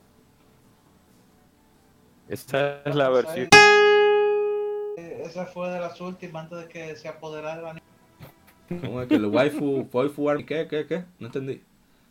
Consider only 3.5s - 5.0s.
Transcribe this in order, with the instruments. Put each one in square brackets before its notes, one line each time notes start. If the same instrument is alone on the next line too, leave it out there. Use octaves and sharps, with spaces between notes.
[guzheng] G#4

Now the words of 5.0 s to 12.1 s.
esa fue de las últimas antes de que se apoderara de la ¿Cómo es que el waifu, waifu army, qué, qué, qué? No entendí.